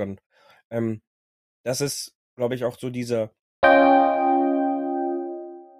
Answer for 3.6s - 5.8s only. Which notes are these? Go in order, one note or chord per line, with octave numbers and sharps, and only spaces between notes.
C#4 F4 D#5 G5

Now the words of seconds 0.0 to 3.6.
Und ähm, das ist, glaube ich, auch so dieser